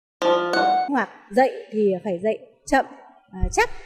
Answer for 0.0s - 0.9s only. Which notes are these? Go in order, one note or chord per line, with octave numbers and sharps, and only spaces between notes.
F3
F#5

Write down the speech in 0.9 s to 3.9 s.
hoạt, dạy thì phải dạy chậm, à, chắc